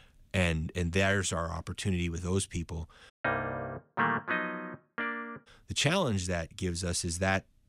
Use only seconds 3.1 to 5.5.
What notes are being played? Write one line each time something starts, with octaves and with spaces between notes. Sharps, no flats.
C2 G2 G3 A#3 D#4
A#2 D#3 E3 G3 A3 A#3
F3 F#3 B3 D#4 D#5
A#3 D4 D5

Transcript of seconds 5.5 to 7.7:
The challenge that gives us is that